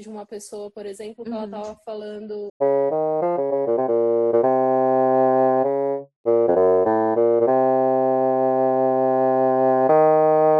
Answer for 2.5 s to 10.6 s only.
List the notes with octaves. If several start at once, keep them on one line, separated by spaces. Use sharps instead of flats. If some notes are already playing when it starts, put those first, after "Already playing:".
C#3
D#3
F3
C#3
C#3
A#2
C3
A#2
A#2
C3
C#3
A#2
F2
F#2
A2
A#2
A#2
C3
D#3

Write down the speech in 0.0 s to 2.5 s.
de uma pessoa, por exemplo, que uhum. ela estava falando,